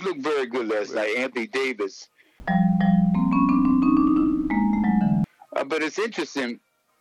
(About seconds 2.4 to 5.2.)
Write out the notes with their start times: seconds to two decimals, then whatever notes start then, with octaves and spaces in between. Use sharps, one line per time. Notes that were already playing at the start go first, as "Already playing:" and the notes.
2.48 F3 G3
2.81 F3 G3
3.15 A#3 C4
3.32 B3 C#4
3.49 C4 D4
3.65 C4 D4
3.82 C#4 D#4
3.97 D4
4.07 D#4
4.16 D4 E4
4.50 G#3 A#3
4.73 A3
4.84 F#3 G#3
5.01 D3 E3